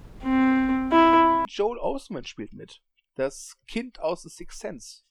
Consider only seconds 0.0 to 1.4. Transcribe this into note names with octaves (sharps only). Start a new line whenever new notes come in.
C4
E4